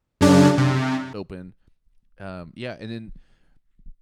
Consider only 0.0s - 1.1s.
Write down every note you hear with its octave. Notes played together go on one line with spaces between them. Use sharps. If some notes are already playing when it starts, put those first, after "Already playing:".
F#2 C#3 D4
C3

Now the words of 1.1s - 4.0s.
open. Um. Yeah, and then